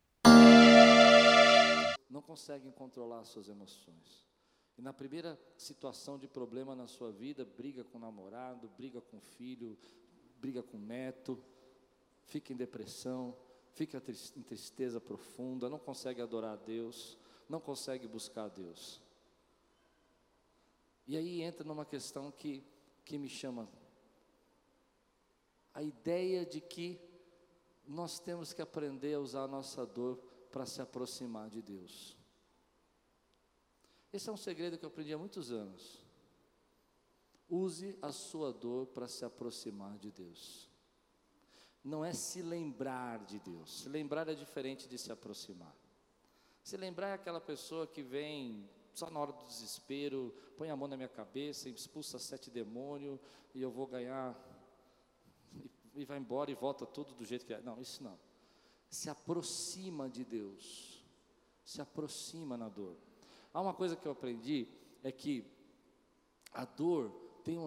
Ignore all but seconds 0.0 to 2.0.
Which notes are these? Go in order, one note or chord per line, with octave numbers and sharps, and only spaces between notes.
D#2 A#3 D5 E5 F5